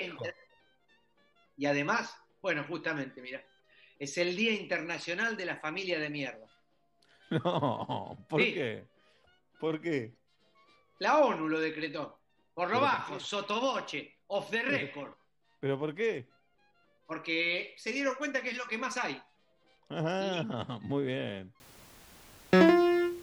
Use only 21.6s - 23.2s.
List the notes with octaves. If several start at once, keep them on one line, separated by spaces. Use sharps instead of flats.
F#3
E4
F4